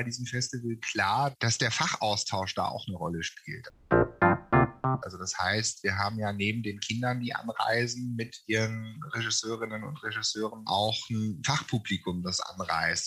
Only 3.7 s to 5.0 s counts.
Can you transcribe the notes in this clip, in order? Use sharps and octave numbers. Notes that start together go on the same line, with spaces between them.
A#1 A#2 F3 C4 G4
G2 F3 C4 F4
D2 C3 A#3 F4
C3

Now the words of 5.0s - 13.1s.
Also das heißt, wir haben ja neben den Kindern, die anreisen, mit ihren Regisseurinnen und Regisseuren auch ein Fachpublikum, das anreist.